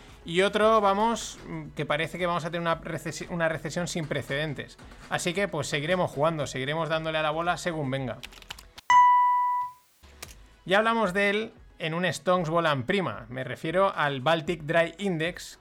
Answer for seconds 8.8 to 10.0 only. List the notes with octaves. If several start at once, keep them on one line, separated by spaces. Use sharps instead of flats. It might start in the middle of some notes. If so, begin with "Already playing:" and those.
B5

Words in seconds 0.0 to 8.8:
y otro vamos mm, que parece que vamos a tener una, recesión sin precedentes. Así que pues seguiremos jugando, seguiremos dándole a la bola según venga.